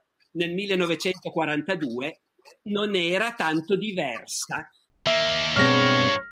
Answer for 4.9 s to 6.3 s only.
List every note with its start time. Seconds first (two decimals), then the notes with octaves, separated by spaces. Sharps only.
5.07 D#2 A#3 E5
5.56 G2 B2 G#3 C4 C#5 F6 A#6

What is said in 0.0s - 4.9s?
nel 1942 non era tanto diversa